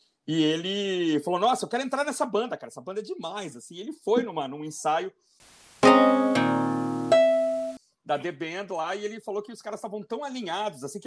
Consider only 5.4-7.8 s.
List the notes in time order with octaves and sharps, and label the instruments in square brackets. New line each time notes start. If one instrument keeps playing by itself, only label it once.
[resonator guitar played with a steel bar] G#3 C#4 [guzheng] C4 D#5 A#5
[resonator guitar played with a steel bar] A#2 D#3
E5